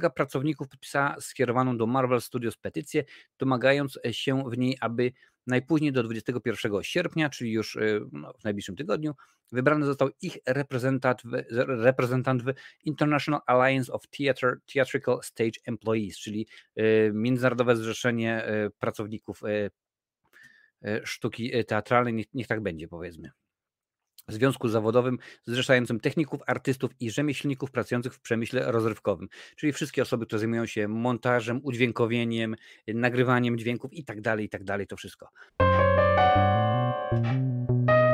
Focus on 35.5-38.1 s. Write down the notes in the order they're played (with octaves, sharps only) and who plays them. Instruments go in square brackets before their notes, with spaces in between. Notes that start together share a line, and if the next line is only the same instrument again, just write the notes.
[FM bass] F#2 [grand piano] C5
[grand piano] C#5
D5
F#5
[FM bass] G2
A2
B2
A#2
C3
B2
B2
[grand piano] D#5